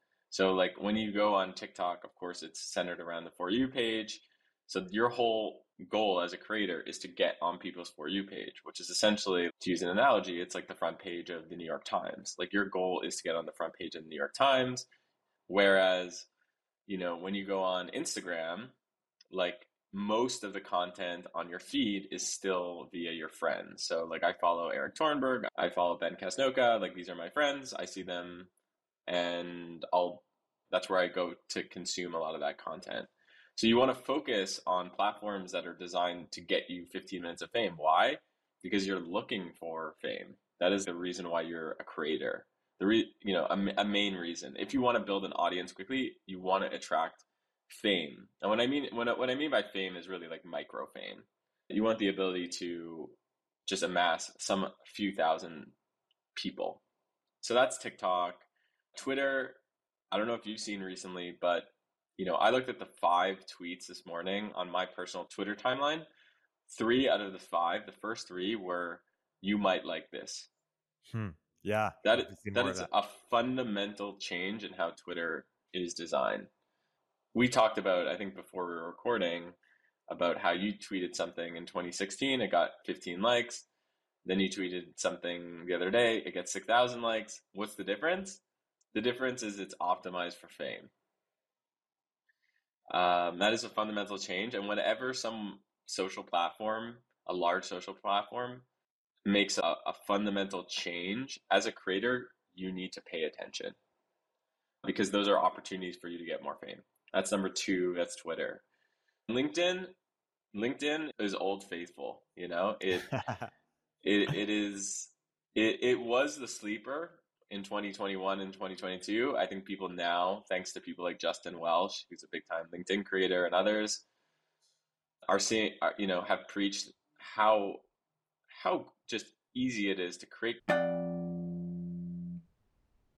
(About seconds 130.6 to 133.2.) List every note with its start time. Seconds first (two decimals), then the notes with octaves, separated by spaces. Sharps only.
130.69 F2 D5 F#5 G5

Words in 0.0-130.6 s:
So like when you go on TikTok, of course, it's centered around the For You page. So your whole goal as a creator is to get on people's For You page, which is essentially, to use an analogy, it's like the front page of the New York Times. Like your goal is to get on the front page of the New York Times. Whereas, you know, when you go on Instagram, like most of the content on your feed is still via your friends. So like I follow Erik Torenberg, I follow Ben Casnocha, like these are my friends. I see them and I'll that's where I go to consume a lot of that content. So you want to focus on platforms that are designed to get you 15 minutes of fame. Why? Because you're looking for fame. That is the reason why you're a creator. The re, you know a, a main reason. If you want to build an audience quickly, you want to attract fame. And what I mean when what I mean by fame is really like micro fame. You want the ability to just amass some few thousand people. So that's TikTok. Twitter I don't know if you've seen recently, but you know, I looked at the five tweets this morning on my personal Twitter timeline. Three out of the five, the first three were "You might like this." Hmm. Yeah, that is, that is that. a fundamental change in how Twitter is designed. We talked about, I think, before we were recording, about how you tweeted something in 2016, it got 15 likes. Then you tweeted something the other day, it gets 6,000 likes. What's the difference? The difference is it's optimized for fame. Um, that is a fundamental change. And whenever some social platform, a large social platform, makes a, a fundamental change, as a creator, you need to pay attention because those are opportunities for you to get more fame. That's number two. That's Twitter. LinkedIn, LinkedIn is old faithful. You know, it it, it is it, it was the sleeper in 2021 and 2022. I think people now, thanks to people like Justin Welsh, who's a big time LinkedIn creator, and others, are seeing, are, you know, have preached how how just easy it is to create